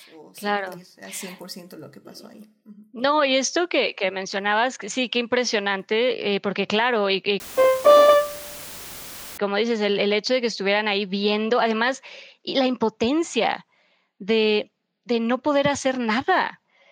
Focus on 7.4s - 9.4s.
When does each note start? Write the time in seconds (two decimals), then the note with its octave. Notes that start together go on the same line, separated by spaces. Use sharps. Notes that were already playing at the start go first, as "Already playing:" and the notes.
7.57 C5
7.86 D5